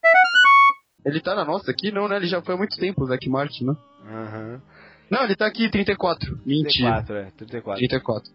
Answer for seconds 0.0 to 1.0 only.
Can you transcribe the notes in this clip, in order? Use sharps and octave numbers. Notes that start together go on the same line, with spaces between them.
E5
F#5
F6
F#6
C#6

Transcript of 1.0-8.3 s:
Ele tá na nossa aqui? Não, né? Ele já foi há muito tempo, o Zac Martin, né? Aham. Uhum. Não, ele tá aqui 34. Mentira. 34, é, 34. 34.